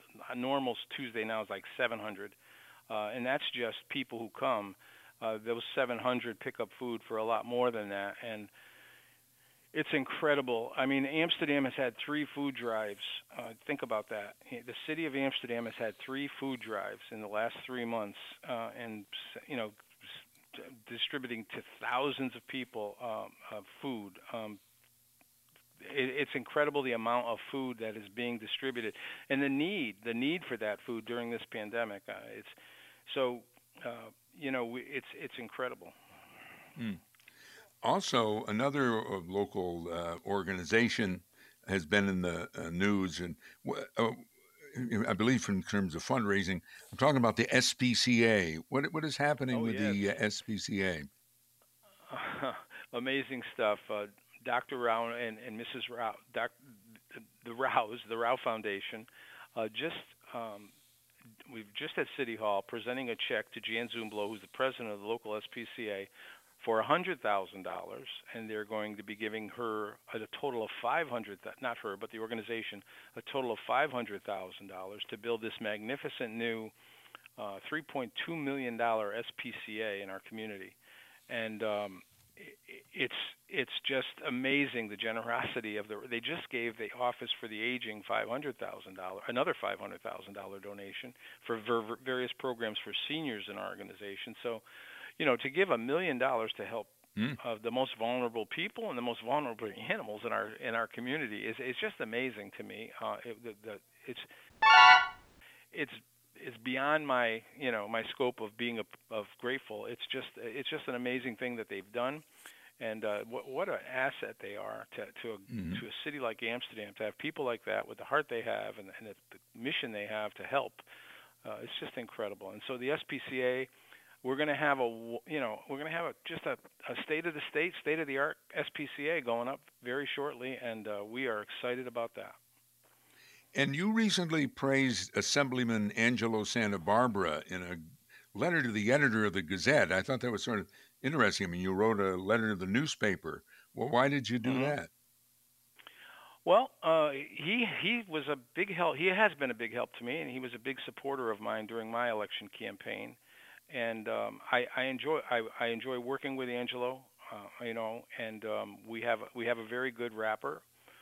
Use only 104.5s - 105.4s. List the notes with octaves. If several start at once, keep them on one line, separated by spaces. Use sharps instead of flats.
F#5 A5 B5 C#6 F6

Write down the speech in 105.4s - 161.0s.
it's it's beyond my you know my scope of being a, of grateful. It's just it's just an amazing thing that they've done, and uh, what what an asset they are to to a, mm-hmm. to a city like Amsterdam to have people like that with the heart they have and, and the, the mission they have to help. Uh, it's just incredible. And so the SPCA we're going to have a you know we're going to have a just a, a state of the state state of the art SPCA going up very shortly and uh, we are excited about that and you recently praised assemblyman angelo santa barbara in a letter to the editor of the gazette i thought that was sort of interesting i mean you wrote a letter to the newspaper well why did you do mm-hmm. that well, uh, he he was a big help. He has been a big help to me, and he was a big supporter of mine during my election campaign and um, I, I enjoy I, I enjoy working with Angelo. Uh, you know, and um, we have we have a very good rapper.